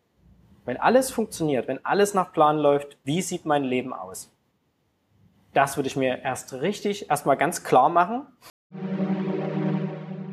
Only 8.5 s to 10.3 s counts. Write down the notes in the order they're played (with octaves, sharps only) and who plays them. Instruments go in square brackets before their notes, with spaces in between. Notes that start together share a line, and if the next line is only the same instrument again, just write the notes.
[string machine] D#3 F#3 G3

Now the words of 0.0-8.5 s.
Wenn alles funktioniert, wenn alles nach Plan läuft, wie sieht mein Leben aus? Das würde ich mir erst richtig, erstmal ganz klar machen